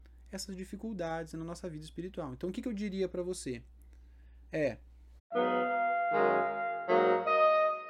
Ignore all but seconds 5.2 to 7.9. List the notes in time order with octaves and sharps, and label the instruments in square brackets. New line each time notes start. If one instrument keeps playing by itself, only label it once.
[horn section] G#2 F#3 B3 D#4 F5
F#2 D#3 G#3
G#2 F#3 A#3 D#4
D#5